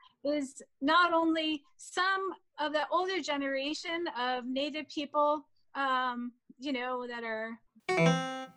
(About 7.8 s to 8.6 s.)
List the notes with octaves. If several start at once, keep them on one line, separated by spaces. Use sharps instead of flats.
F#4
E3
C4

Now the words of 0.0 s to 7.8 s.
is not only some of the older generation of native people um, you know that are